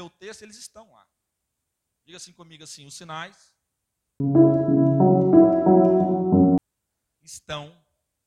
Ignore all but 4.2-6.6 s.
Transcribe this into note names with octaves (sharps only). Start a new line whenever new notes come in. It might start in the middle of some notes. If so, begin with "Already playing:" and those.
Already playing: C#3
E4
C#3
F#3
E4
F#3
F#3
F#2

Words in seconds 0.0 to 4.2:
o texto, eles estão lá. Diga assim comigo assim: os sinais